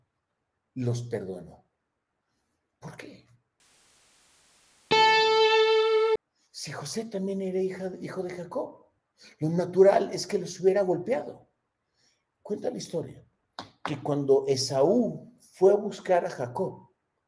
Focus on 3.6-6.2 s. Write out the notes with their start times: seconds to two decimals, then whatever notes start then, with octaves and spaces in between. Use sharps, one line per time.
4.92 A4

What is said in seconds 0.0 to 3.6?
los perdonó. ¿Por qué?